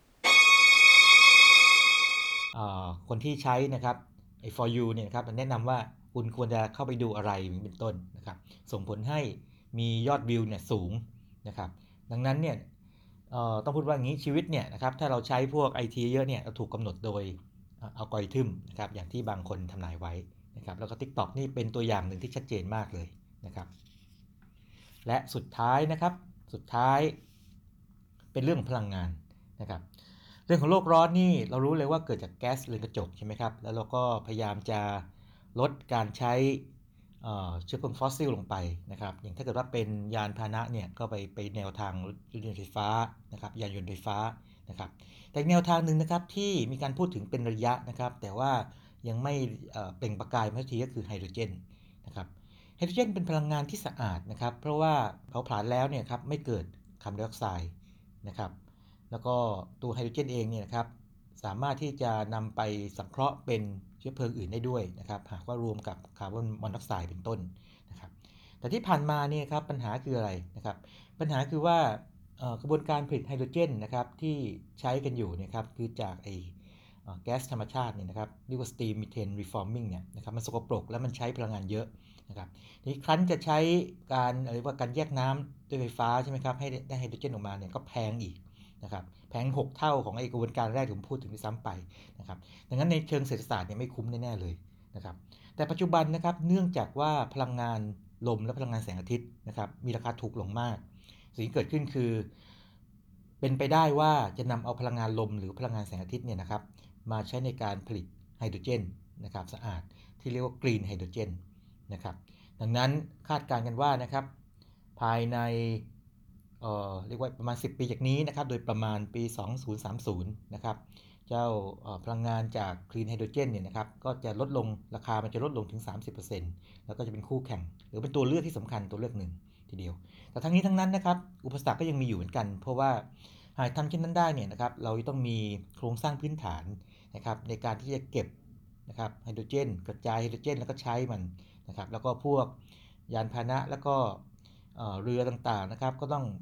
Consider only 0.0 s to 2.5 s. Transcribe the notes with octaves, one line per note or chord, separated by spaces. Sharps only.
C#6 D#6 C#7